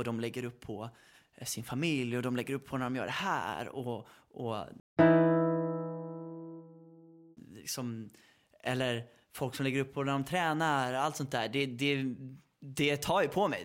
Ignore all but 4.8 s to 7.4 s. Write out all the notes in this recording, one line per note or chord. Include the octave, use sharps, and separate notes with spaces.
E3 D#4 E4